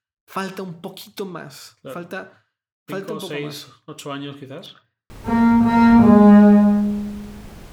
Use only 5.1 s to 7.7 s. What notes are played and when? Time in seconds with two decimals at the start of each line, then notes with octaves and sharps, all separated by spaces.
5.25 A#3
5.64 A#3
6.03 G#3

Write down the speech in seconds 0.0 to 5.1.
Falta un poquito más. Claro. Falta, falta un 5, poco 6, más. 8 años quizás.